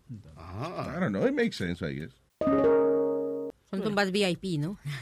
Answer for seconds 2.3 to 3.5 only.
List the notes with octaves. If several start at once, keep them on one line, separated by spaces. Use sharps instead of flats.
D#5
C#4
G#4
C#5
A#4